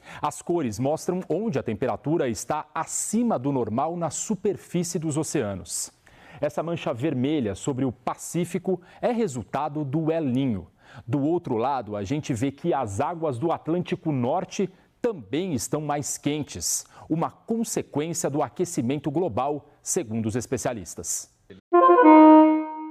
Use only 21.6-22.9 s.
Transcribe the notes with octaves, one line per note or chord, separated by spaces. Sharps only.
F4
C5
F4
B4
D#4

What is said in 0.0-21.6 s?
As cores mostram onde a temperatura está acima do normal na superfície dos oceanos. Essa mancha vermelha sobre o Pacífico é resultado do El Ninho. Do outro lado, a gente vê que as águas do Atlântico Norte também estão mais quentes, uma consequência do aquecimento global, segundo os especialistas.